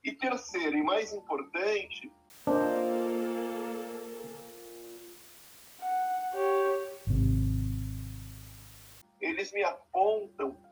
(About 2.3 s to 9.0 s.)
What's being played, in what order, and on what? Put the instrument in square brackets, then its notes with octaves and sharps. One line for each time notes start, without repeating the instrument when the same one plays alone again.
[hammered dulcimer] A#2 [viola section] A#3 A4 [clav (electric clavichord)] D4 [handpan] C5 D#5
[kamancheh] F#5
G4 C#5
[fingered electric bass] G#1 C3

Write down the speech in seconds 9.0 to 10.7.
eles me apontam